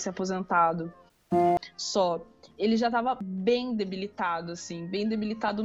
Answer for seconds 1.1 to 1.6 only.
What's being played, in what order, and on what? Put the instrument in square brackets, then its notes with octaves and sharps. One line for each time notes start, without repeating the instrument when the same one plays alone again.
[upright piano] F3 [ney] F5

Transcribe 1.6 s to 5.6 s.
só. Ele já tava bem debilitado, assim, bem debilitado